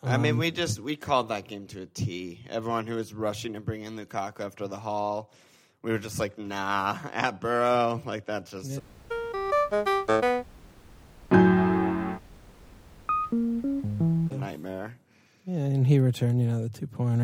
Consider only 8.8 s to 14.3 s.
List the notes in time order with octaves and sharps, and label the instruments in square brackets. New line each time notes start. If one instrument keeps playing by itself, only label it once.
[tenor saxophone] A#4
G4
D5
G#3
G4
A2
B3
[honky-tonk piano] F#2 A2 F#3 G#5 G6
[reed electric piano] D#6
A#3
C#4
G#2
E3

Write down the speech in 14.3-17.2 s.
a nightmare. yeah, and he returned you know the two pointer.